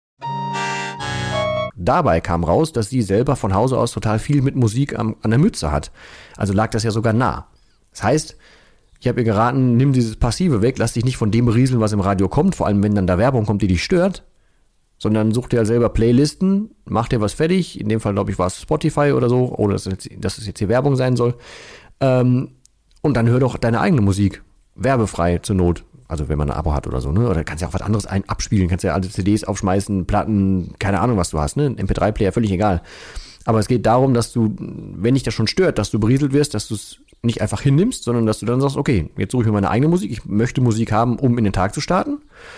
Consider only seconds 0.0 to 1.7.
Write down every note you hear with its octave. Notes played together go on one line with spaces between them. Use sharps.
C#3 G3 A#5
A#3 D4 G4
B1 G2 D3 F#3 G#5
D#5 E5 C#6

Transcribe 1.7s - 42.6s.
Dabei kam raus, dass sie selber von Hause aus total viel mit Musik am, an der Mütze hat. Also lag das ja sogar nah. Das heißt, ich habe ihr geraten, nimm dieses Passive weg, lass dich nicht von dem berieseln, was im Radio kommt, vor allem wenn dann da Werbung kommt, die dich stört, sondern such dir halt selber Playlisten, mach dir was fertig, in dem Fall glaube ich war es Spotify oder so, oder dass, dass es jetzt hier Werbung sein soll, ähm, und dann hör doch deine eigene Musik, werbefrei zur Not, also wenn man ein Abo hat oder so, ne? Oder kannst ja auch was anderes ein abspielen, kannst ja alle CDs aufschmeißen, Platten, keine Ahnung, was du hast, ne? MP3-Player, völlig egal. Aber es geht darum, dass du, wenn dich das schon stört, dass du berieselt wirst, dass du es nicht einfach hinnimmst, sondern dass du dann sagst, okay, jetzt suche ich mir meine eigene Musik, ich möchte Musik haben, um in den Tag zu starten.